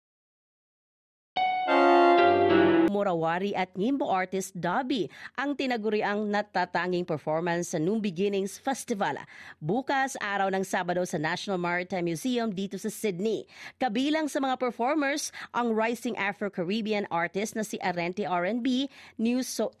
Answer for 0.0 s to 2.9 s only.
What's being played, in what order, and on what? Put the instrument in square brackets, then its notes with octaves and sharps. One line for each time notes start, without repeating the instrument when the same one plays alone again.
[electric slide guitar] F#5
[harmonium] C#4 D#5 A5 [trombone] F4 [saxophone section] C5 F5
[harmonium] G2 [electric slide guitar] G4
[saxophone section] E3 [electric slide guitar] F#3 E4